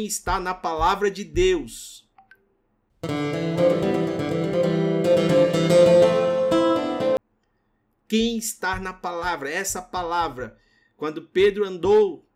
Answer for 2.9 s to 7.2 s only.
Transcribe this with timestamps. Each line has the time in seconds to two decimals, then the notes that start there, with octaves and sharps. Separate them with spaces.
3.03 E3
3.09 D3
3.33 E3
3.57 D3 F3
3.70 E3 G3
3.82 G3 B3
3.94 E3 G3
4.07 E3
4.19 D3
4.31 E3
4.44 G3
4.53 F3
4.63 E3 G3
5.04 F3 A3
5.17 E3 G3
5.29 D3 F3
5.53 E3 G3
5.70 F3 A3
5.86 F3 A3
6.02 A3 C4
6.51 C4 E4
6.76 B3 D4
7.00 A3 C4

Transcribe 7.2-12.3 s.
quem está na palavra, essa palavra. Quando Pedro andou,